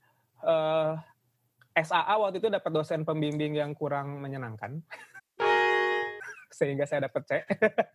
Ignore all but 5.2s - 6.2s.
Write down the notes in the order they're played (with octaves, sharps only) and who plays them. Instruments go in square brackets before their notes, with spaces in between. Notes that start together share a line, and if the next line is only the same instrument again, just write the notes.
[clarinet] F#4 [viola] G#4 D#5 [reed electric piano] A#4 G#5